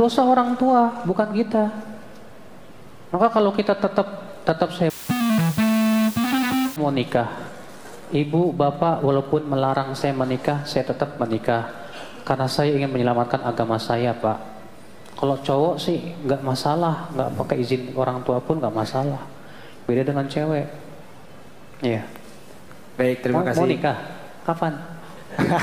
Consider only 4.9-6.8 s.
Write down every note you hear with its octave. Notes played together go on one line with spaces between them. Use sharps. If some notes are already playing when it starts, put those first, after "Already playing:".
B3
A#3
A3
E3
A3
A#3
B3
C4
B3
C4